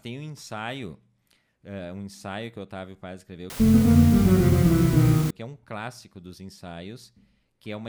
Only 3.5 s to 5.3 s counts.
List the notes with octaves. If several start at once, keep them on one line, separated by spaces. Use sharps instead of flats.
F1 A3
B3
F2 D3 A#3
G1 G3
F#3
F2 C3 F3
F3
C2 E3
B2 D#3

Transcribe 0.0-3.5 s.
tem um ensaio, uh, um ensaio que Otávio Paz escreveu,